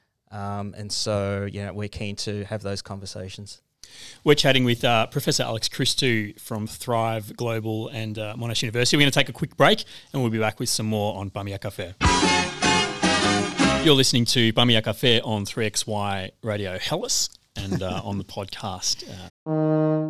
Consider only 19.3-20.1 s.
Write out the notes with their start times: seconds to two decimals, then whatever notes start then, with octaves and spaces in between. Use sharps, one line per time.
19.47 D#3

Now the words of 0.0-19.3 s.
Um, and so, you know, we're keen to have those conversations. We're chatting with uh, Professor Alex Christou from Thrive Global and uh, Monash University. We're going to take a quick break and we'll be back with some more on Bamia Cafe. You're listening to Bamia Cafe on 3XY Radio Hellas and uh, on the podcast, uh,